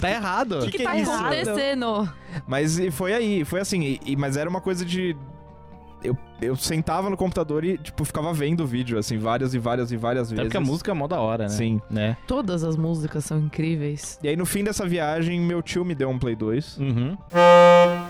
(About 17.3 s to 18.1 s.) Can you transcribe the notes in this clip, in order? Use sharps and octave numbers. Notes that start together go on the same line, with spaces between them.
F3